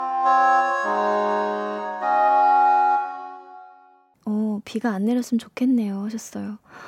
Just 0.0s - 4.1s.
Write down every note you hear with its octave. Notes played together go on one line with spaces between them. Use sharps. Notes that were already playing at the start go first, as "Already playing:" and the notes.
Already playing: C4 F4
C#5
G#3 D#4 F#4
C#4 F#4 D#5